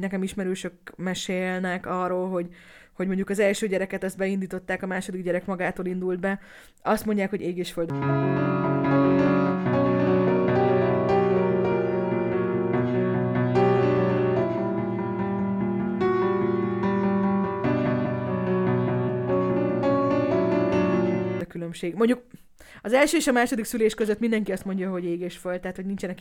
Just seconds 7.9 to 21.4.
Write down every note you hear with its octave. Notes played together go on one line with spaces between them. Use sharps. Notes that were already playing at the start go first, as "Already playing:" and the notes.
Already playing: C#3
C#3
E4
F#3
D4
F#3
C#3 E4
C#3
C#4
F#3
D4
F#3
F#3
B2
C#4
F#3
D4
F#3
B2 A#4
B2
G4
F#3
E4
B2
F#3 G4
F#3
A#4
A#2
A#4
A#2
F#3
A#2
F#3
A#2
B2
F#3
B2
B2
F#3 G4
F#3
D4
F#3
D4
F#3
A#2 E4
G3
A#2
G3
G3
G3
A#2
A#2
A#2 F#4
G3
A#2
A#2
G3
G3
G3
G3
B2 D4
B2
B2
F#3
F#3
B2
B2
B2
F#3 C#4
A#2
D4
A#2
C#4
A#2
A#2 D4
F#3 E4
A#2 D4
F#3 D4
A#2
A#2